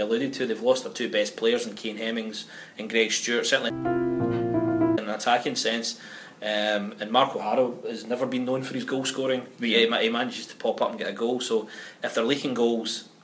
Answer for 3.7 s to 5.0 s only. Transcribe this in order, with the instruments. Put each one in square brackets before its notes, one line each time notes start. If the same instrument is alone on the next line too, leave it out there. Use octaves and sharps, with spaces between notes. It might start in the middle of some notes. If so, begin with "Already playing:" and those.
Already playing: [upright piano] C3 E4
F4
A#2 F3
E4
F4
E4